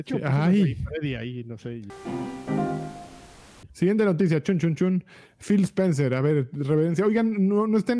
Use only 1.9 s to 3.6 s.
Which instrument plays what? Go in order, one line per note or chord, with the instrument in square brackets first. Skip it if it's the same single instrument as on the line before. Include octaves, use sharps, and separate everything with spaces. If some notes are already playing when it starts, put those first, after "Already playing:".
Already playing: [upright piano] G4
[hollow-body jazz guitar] C3 G3 B3 F4
[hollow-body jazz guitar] D#2 D#3 G#3 C4 [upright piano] G4
[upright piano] F4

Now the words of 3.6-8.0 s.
Siguiente noticia, chun, chun, chun. Phil Spencer, a ver, reverencia. Oigan, no, no está en